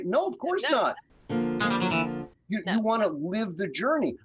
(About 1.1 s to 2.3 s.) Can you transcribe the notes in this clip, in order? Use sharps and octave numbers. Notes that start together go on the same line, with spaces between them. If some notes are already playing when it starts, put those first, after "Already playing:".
D3 F3 A#3
D3 F3 G#3 A#3
G3
F#3
D3 E3 F3 A#3